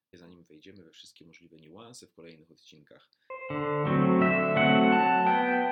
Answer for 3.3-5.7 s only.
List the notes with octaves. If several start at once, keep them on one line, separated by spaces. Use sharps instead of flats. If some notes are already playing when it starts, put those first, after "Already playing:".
Already playing: C5
D3
F#3 A3 C4
D3 E5
F#3 A3 C4 F#5
F#3 A5
B3 G5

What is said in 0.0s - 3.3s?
zanim wejdziemy we wszystkie możliwe niuanse w kolejnych odcinkach